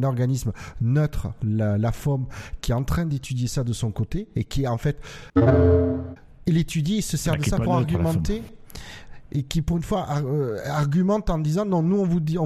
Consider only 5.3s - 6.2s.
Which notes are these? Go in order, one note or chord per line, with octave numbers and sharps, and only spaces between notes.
F#2
A#2
C3
F2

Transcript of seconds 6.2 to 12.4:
il étudie il se sert Ah, de ça pour neutre, la FOM. argumenter et qui pour une fois euh, argumente en disant non nous on vous dit on